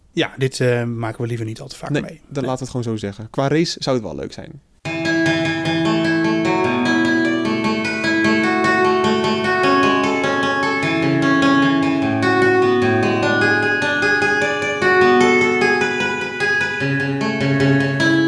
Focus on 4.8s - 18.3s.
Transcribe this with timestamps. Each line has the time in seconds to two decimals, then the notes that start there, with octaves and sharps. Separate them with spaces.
4.85 E3
5.05 E4
5.26 E3
5.45 E3
5.65 E3
5.85 A3
6.04 E4
6.24 A3
6.45 F#3
6.64 B2
6.85 E4
7.05 E4
7.25 D5
7.45 A3
7.64 A3
7.85 B4
8.04 E4
8.24 A3
8.43 F#4
8.64 F#4
8.84 A3
9.04 A3
9.24 A3
9.44 F#4
9.63 C#4
9.83 G#3
10.04 A4
10.23 C#4
10.43 C#4
10.63 A4
10.83 E3
11.02 C#3
11.22 C#4
11.42 C#4
11.62 E3
11.83 E3
12.02 A2
12.23 F#4
12.42 F#4
12.62 B3
12.82 A2
13.03 G#3
13.23 D4
13.41 G#4
13.62 G#4
13.82 D4
14.02 G#4
14.22 G#4
14.41 D5
14.62 D5
14.82 F#4
15.01 B3
15.21 A4
15.41 A4
15.61 G#4
15.81 B4
16.00 B4
16.21 B4
16.40 G#4
16.61 B4
16.80 C#3
17.00 C#3
17.21 A3
17.41 C#3
17.60 C#3
17.80 C#3
18.00 E4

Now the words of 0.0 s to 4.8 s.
ja, dit eh, maken we liever niet al te vaak Nee, mee. dan laten we het gewoon zo zeggen. Qua race zou het wel leuk zijn.